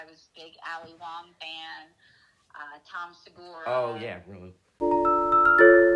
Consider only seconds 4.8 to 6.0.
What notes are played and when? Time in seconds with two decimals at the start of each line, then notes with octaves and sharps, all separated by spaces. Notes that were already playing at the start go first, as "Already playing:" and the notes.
Already playing: D4 F4 A4 D5 A#5
4.91 A#5
5.05 E6
5.32 E6
5.45 F6
5.59 F4 A4 C#5 A6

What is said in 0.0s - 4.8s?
was big Ali Wong fan, uh, Tom Segura. oh yeah really